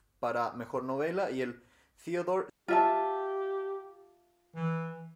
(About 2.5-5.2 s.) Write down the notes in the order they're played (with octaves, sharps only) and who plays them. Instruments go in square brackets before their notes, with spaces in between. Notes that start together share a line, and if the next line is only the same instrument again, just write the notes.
[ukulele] F4 E5 A5 [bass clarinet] G4
[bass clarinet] E3